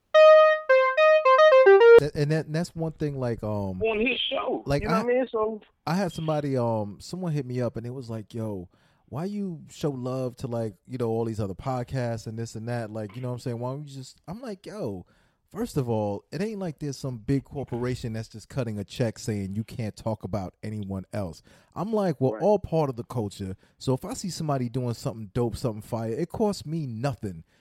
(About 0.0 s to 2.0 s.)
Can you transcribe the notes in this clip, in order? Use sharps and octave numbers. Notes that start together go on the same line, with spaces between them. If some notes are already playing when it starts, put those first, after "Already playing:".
D#5
C5
D#5
C5
D#5
C5
G4
A#4